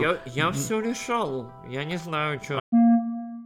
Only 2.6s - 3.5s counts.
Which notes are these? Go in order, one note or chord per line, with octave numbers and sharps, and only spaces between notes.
A#3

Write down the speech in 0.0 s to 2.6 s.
Я, я все решал. Я не знаю, что.